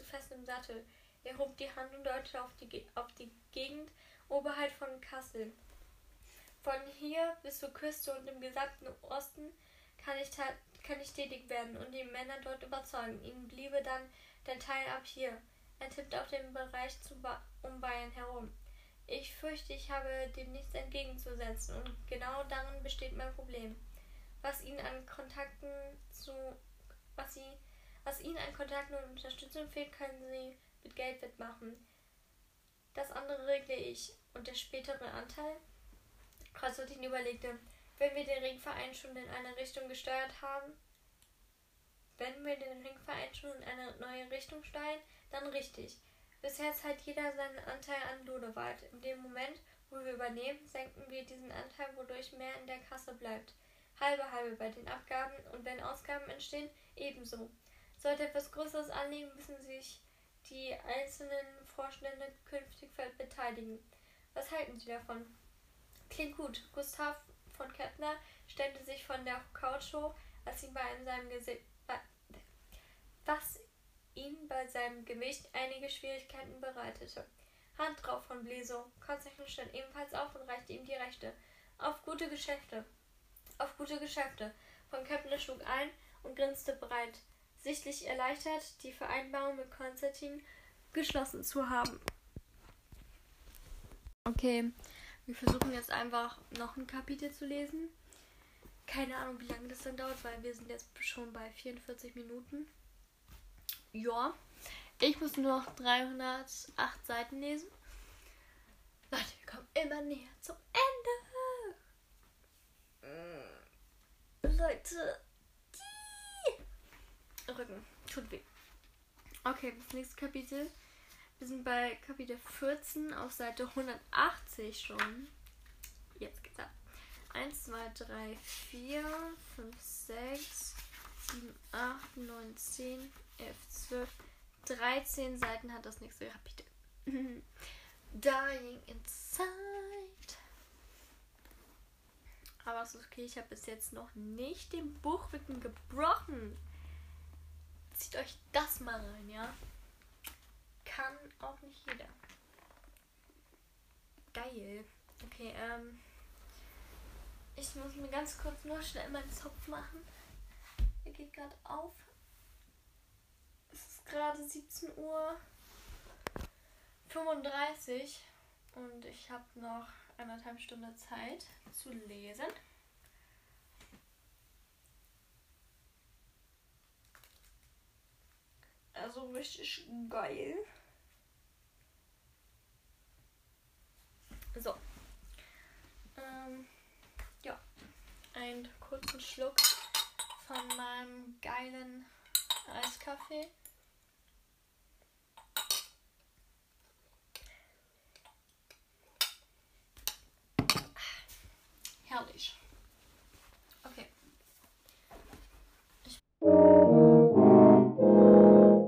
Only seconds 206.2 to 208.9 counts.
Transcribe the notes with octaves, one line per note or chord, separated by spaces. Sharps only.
F#2 D4 D#4 G#4 D5
D#3 E3 A#3
G#2 C3 A3 D#4 F#4 G4
A#2 E3 G#3 D#4 B4 C5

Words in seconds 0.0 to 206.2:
fest im Sattel. Er hob die Hand und deutete auf die, auf die Gegend oberhalb von Kassel. Von hier bis zur Küste und im gesamten Osten kann ich, kann ich tätig werden und die Männer dort überzeugen. Ihnen bliebe dann der Teil ab hier. Er tippte auf den Bereich zu ba um Bayern herum. Ich fürchte, ich habe dem nichts entgegenzusetzen und genau darin besteht mein Problem. Was Ihnen an Kontakten zu was Sie was Ihnen an Kontakten und Unterstützung fehlt, können Sie mit Geld wettmachen. Das andere regle ich. Und der spätere Anteil? Konstantin überlegte, wenn wir den Ringverein schon in eine Richtung gesteuert haben, wenn wir den Ringverein schon in eine neue Richtung steuern, dann richtig. Bisher zahlt jeder seinen Anteil an Ludewald. In dem Moment, wo wir übernehmen, senken wir diesen Anteil, wodurch mehr in der Kasse bleibt. Halbe halbe bei den Abgaben und wenn Ausgaben entstehen, ebenso. Sollte etwas Größeres anliegen, müssen sich die einzelnen Vorstände künftig beteiligen. Was halten Sie davon? Klingt gut. Gustav von Kettner stellte sich von der Couch hoch, als ihm bei seinem Gesicht was ihm bei seinem Gewicht einige Schwierigkeiten bereitete. Hand drauf von Bleso. Konstantin stand ebenfalls auf und reichte ihm die rechte. Auf gute Geschäfte. Auf gute Geschäfte. Von Kepner schlug ein und grinste breit, sichtlich erleichtert, die Vereinbarung mit Konstantin geschlossen zu haben. Okay, wir versuchen jetzt einfach noch ein Kapitel zu lesen. Keine Ahnung, wie lange das dann dauert, weil wir sind jetzt schon bei 44 Minuten ja, Ich muss nur noch 308 Seiten lesen. Leute, wir kommen immer näher zum Ende. Leute, die Rücken tut weh. Okay, das nächste Kapitel. Wir sind bei Kapitel 14 auf Seite 180 schon. Jetzt geht's ab. 1, 2, 3, 4, 5, 6, 7, 8, 9, 10, 11, 12, 13 Seiten hat das nächste Kapitel. Dying Inside. Aber es ist okay, ich habe bis jetzt noch nicht den Buchrücken gebrochen. Zieht euch das mal rein, ja? Kann auch nicht jeder. Geil. Okay, ähm. Ich muss mir ganz kurz nur schnell meinen Zopf machen. Er geht gerade auf. Ist gerade 17 Uhr 35 und ich habe noch anderthalb Stunden Zeit zu lesen. Also richtig geil. So. Ähm, ja. Einen kurzen Schluck von meinem geilen Eiskaffee. Herrlich. Okay. Ich